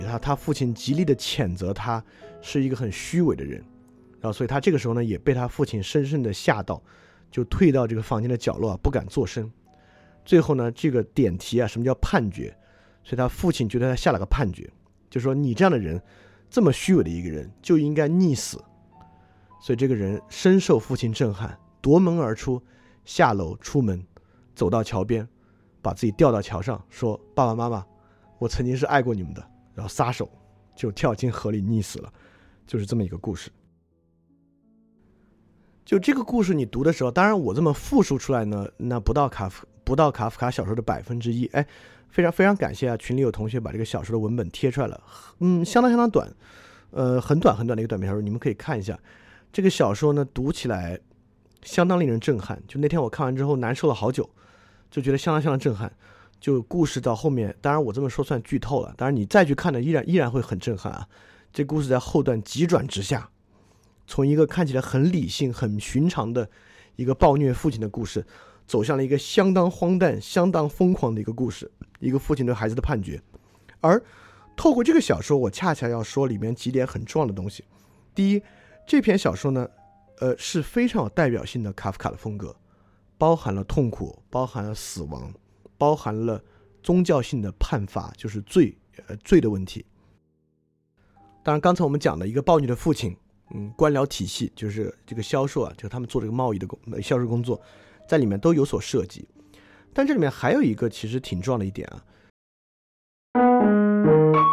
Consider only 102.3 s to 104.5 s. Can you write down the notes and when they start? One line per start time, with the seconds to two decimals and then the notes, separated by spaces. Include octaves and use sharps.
103.35 B3
103.60 G#3
104.04 D#3
104.34 C#6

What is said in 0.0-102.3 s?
于他他父亲极力的谴责他是一个很虚伪的人，然后所以他这个时候呢也被他父亲深深的吓到，就退到这个房间的角落啊，不敢作声。最后呢，这个点题啊，什么叫判决？所以他父亲觉得他下了个判决，就说你这样的人，这么虚伪的一个人，就应该溺死。所以这个人深受父亲震撼，夺门而出，下楼出门，走到桥边，把自己吊到桥上，说：“爸爸妈妈，我曾经是爱过你们的。”然后撒手就跳进河里溺死了，就是这么一个故事。就这个故事你读的时候，当然我这么复述出来呢，那不到卡夫不到卡夫卡小说的百分之一。哎，非常非常感谢啊，群里有同学把这个小说的文本贴出来了，嗯，相当相当短，呃，很短很短的一个短篇小说，你们可以看一下。这个小说呢，读起来相当令人震撼。就那天我看完之后，难受了好久，就觉得相当相当震撼。就故事到后面，当然我这么说算剧透了。当然你再去看呢，依然依然会很震撼啊。这故事在后段急转直下，从一个看起来很理性、很寻常的一个暴虐父亲的故事，走向了一个相当荒诞、相当疯狂的一个故事，一个父亲对孩子的判决。而透过这个小说，我恰恰要说里面几点很重要的东西。第一。这篇小说呢，呃，是非常有代表性的卡夫卡的风格，包含了痛苦，包含了死亡，包含了宗教性的判罚，就是罪，呃，罪的问题。当然，刚才我们讲的一个暴虐的父亲，嗯，官僚体系，就是这个销售啊，就他们做这个贸易的工销售工作，在里面都有所涉及。但这里面还有一个其实挺重要的一点啊，